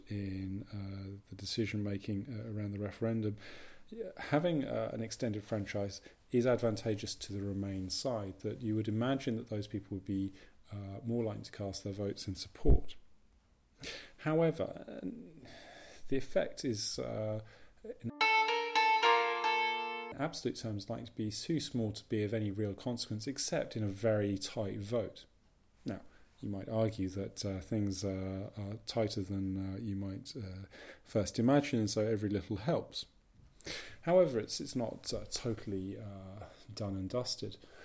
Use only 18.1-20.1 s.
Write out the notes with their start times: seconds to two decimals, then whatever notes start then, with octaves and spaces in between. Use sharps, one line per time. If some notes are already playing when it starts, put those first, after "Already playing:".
Already playing: D4
18.21 A4
18.48 A#4
18.75 A4
19.03 A#3 F4 A4 A#4
19.44 A4